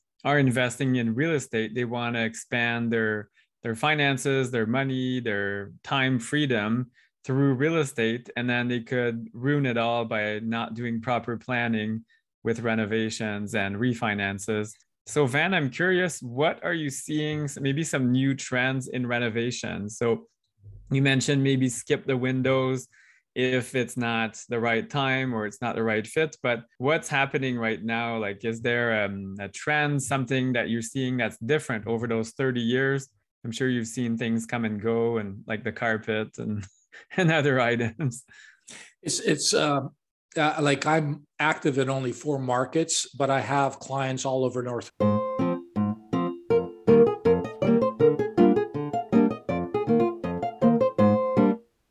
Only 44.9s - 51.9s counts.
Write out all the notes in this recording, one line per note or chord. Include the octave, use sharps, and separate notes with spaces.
G#2 C5
F3 C4
G#2
F3 C4
F2 A#4
D#3 G3 A#3 A#4
G#4
F2 A#4
D#5
D#3 G3 A#3 D5
C5
D3 A#4
G#4
G3 A#3 D4 F4
G#4
D3
F5
G3 A#3 D4 D#5
D#5
F2 D5
G#4
D#3 A#3
F4
F2 D#5
F5
D#3 A#3 C5
C5
G#2 C5
G3 A#3 D4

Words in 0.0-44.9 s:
are investing in real estate. They want to expand their their finances, their money, their time freedom through real estate, and then they could ruin it all by not doing proper planning with renovations and refinances. So, Van, I'm curious, what are you seeing? Maybe some new trends in renovations. So, you mentioned maybe skip the windows if it's not the right time or it's not the right fit. But what's happening right now? Like, is there um, a trend, something that you're seeing that's different over those 30 years? I'm sure you've seen things come and go, and like the carpet and and other items. It's it's uh, uh, like I'm active in only four markets, but I have clients all over North